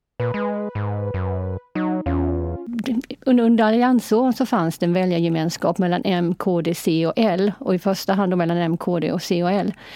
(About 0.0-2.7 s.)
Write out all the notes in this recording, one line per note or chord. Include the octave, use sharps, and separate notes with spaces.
A#2 B4
G#3
G#2
F#2
F#3 D#4
E2 C#4 F4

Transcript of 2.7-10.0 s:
under, alliansåren så fanns det en väljargemenskap mellan M, KD, C och L och i första hand mellan M, KD och C och L.